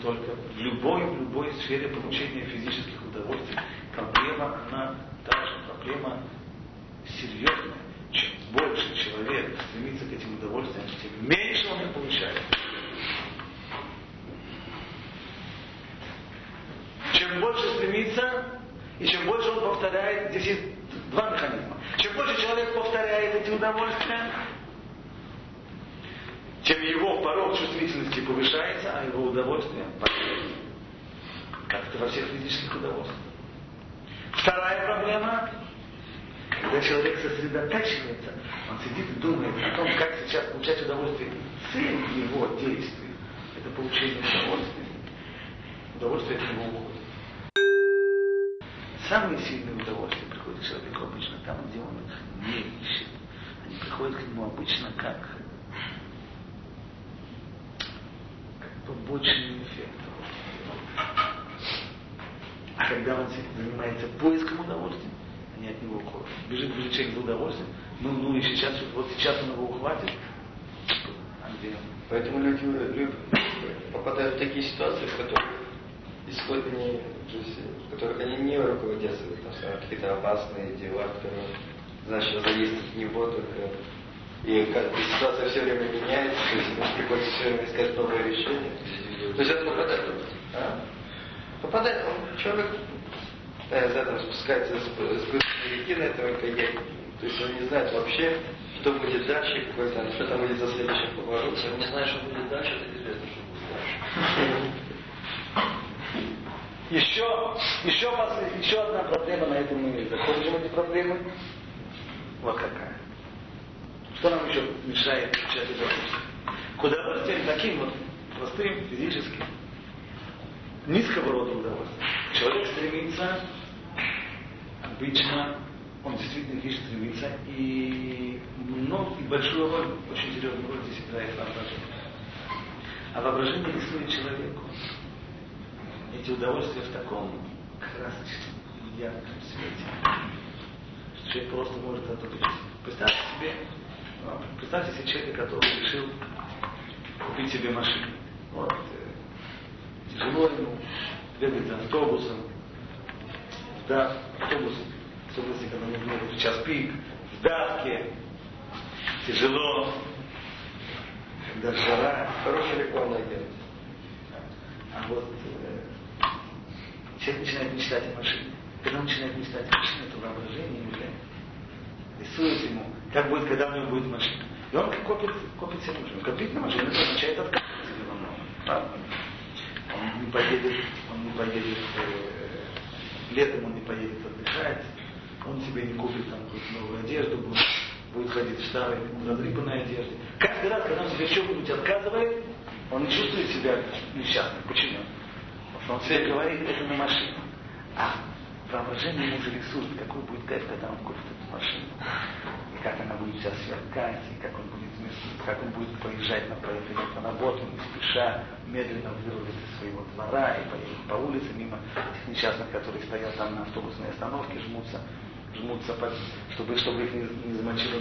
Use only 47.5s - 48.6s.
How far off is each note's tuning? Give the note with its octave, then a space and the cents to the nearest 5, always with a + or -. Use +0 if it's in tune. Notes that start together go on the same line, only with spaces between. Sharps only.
G4 +15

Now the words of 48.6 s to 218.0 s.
Самые сильные удовольствия приходят к человеку обычно там, где он их не ищет. Они приходят к нему обычно как побочный эффект. А когда он занимается поиском удовольствия, они от него уходят. Бежит, человек за удовольствием, ну, ну и сейчас, вот сейчас он его ухватит? Поэтому люди, люди попадают в такие ситуации, в которых исход не, то есть, в которых они не руководятся, там, какие-то опасные дела, которые, значит, зависят от него только. И как ситуация все время меняется, то есть ему приходится все время искать новое решение. То есть он попадает. А? Попадает, он человек э, за там спускается с, с реки на этом коньяк. То есть он не знает вообще, что будет дальше, какой там, что там будет за следующим поворотом. Если он не знает, что будет дальше, это известно, что будет дальше. Еще, еще, еще одна проблема на этом мы закончим эти проблемы. Вот какая. Что нам еще мешает изучать удовольствие? Куда удовольствием таким вот простым, физическим, низкого рода удовольствия. Человек стремится обычно, он действительно ищет стремится, и много, и большую роль, очень серьезную роль здесь играет воображение. А воображение рисует человеку эти удовольствия в таком красочном, ярком свете, что человек просто может отупить. Представьте себе, ну, представьте себе человека, который решил купить себе машину. Вот, э, тяжело ему бегать за автобусом, да, автобус, если когда нужно ехать в час пик, в давке, тяжело, когда жара. Хороший рекламный агент. А вот э, человек начинает мечтать о машине. Когда он начинает мечтать о машине, то воображение уже рисует ему, как будет, когда у него будет машина. И он копит, копит себе машину. Копить на машину, это означает отказываться себе во многом. Правда? Он не поедет, он не поедет, э, летом он не поедет отдыхать, он себе не купит там какую-то новую одежду, будет, будет ходить в старой, разрыпанной одежде. Каждый раз, когда он себе что-нибудь отказывает, он не чувствует себя несчастным. Почему? Потому что он себе говорит, это не машина. А воображение ему уже рисует, какой будет кайф, когда он купит эту машину. Как она будет вся сверкать, и как он будет как он будет поезжать на поехать на работу, не спеша, медленно вырвать из своего двора и поедет по улице мимо этих несчастных, которые стоят там на автобусной остановке, жмутся, жмутся, под, чтобы, чтобы их не, не замочило